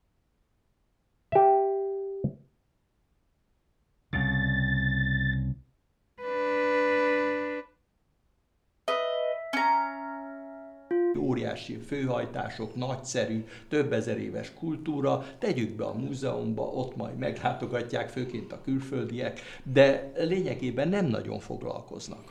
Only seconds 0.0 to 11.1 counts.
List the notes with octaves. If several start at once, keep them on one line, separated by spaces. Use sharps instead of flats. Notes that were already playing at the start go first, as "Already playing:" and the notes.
G4 E5
C2 C#3 A6
D4 B4
B4 D#5 E5
C#4 A#5
F4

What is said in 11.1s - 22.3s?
óriási főhajtások, nagyszerű, több ezer éves kultúra, tegyük be a múzeumba, ott majd meglátogatják, főként a külföldiek, de lényegében nem nagyon foglalkoznak